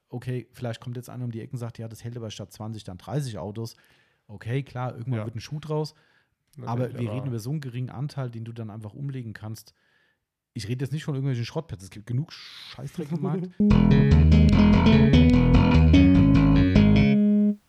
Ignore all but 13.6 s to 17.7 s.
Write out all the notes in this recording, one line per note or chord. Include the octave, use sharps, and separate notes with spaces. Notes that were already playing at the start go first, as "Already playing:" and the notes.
Already playing: G#3
E1
C#3
D#2
D#2 G#3
E1
G#3
E1
A3
C#3
D#2 B3
E1
E1
D#2
F#2 C#4
G#1
G#1
F#2
G#1 G#3
C#3